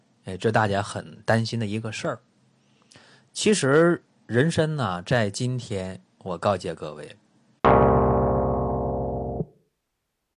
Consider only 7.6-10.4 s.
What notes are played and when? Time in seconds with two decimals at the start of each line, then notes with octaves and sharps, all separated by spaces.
7.65 C2 F2 A#2 C#3